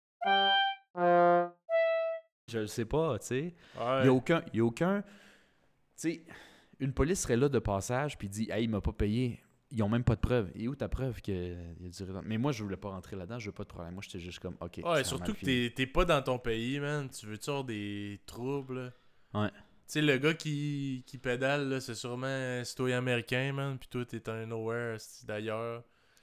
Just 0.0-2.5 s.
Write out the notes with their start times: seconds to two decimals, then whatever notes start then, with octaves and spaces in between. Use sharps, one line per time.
0.21 F5
0.25 G3 G5
0.97 F3
1.69 E5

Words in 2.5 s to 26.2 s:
Je le sais pas, tu sais. Il n'y a aucun. Il y a aucun. Tu sais, une police serait là de passage puis dit, hey, il m'a pas payé. Ils ont même pas de preuve. Et où ta preuve qu'il y a du? Mais moi, je voulais pas rentrer là-dedans, je veux pas de problème. Moi, j'étais juste comme, ok. Ouais, surtout que t'es t'es pas dans ton pays, man. Tu veux-tu avoir des troubles? Ouais. Tu sais, le gars qui, qui pédale, là, c'est sûrement un citoyen américain, man. Puis toi, t'es un nowhere, d'ailleurs.